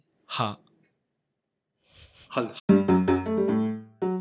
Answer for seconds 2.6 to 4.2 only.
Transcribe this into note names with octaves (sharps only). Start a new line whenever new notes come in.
G2 G3
F#2 F#3
F#2 F#3
A3
G3
A2 A3
F#3